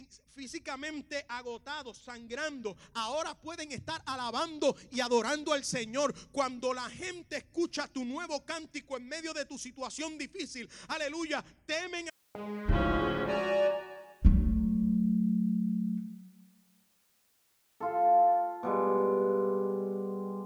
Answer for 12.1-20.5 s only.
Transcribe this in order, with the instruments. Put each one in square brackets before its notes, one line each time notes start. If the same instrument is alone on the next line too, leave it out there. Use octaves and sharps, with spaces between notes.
[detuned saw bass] G#3
[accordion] D2 G#2 C#3 [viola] F3 C#4 [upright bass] E4
[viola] F#4 [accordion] D5 G#5 A#5
[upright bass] F#3 A3
[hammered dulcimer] F4 A4
B2 G3 G#3